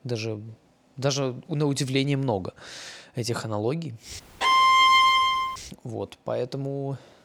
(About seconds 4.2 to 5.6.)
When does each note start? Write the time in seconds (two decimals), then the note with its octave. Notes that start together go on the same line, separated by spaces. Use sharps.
4.41 C6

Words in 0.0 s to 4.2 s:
Даже, даже на удивление много этих аналогий.